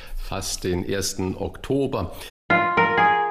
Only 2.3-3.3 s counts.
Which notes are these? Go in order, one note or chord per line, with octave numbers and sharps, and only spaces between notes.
F4
A#4
G#4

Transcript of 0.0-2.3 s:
fast den 1. Oktober.